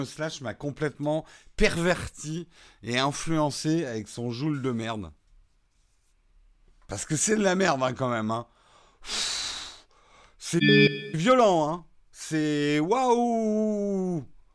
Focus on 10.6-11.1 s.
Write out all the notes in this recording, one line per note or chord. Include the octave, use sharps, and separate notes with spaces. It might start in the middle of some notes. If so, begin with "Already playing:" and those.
Already playing: D3 G#3 D4
G#4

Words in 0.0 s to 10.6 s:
Slash m'a complètement perverti et influencé avec son joule de merde. Parce que c'est de la merde hein, quand même. Hein. C'est